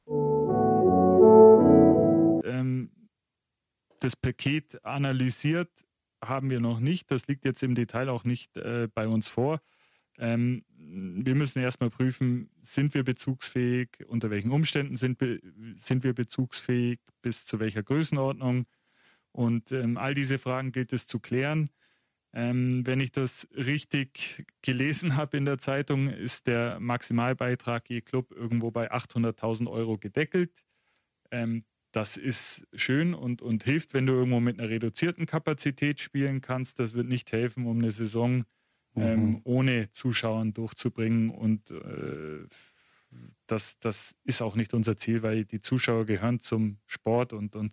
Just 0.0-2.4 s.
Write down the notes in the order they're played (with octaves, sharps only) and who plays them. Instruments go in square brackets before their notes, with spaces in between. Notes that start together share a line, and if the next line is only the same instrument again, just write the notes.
[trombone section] D2 D3 B3 A4
A2 E3 B3 F#4
F#2 F#3 A3 F#4
A2 A3 A4
F#2 D3 B3 E4
A2 E3 B3 E4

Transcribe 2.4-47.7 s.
Ähm, das Paket analysiert haben wir noch nicht. Das liegt jetzt im Detail auch nicht äh, bei uns vor. Ähm, wir müssen erstmal prüfen, sind wir bezugsfähig, unter welchen Umständen sind, sind wir bezugsfähig, bis zu welcher Größenordnung. Und ähm, all diese Fragen gilt es zu klären. Ähm, wenn ich das richtig gelesen habe in der Zeitung, ist der Maximalbeitrag je Club irgendwo bei 800.000 Euro gedeckelt. Ähm, das ist schön und, und hilft, wenn du irgendwo mit einer reduzierten Kapazität spielen kannst. Das wird nicht helfen, um eine Saison ähm, mhm. ohne Zuschauern durchzubringen. Und äh, das, das ist auch nicht unser Ziel, weil die Zuschauer gehören zum Sport und, und